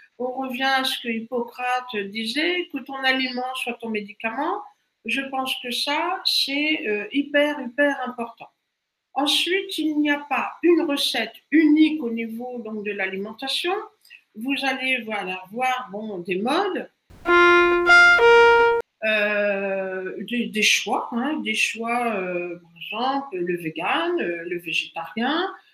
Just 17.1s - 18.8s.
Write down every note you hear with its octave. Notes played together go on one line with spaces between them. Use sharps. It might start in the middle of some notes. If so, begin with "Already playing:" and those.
F4
F5
A#4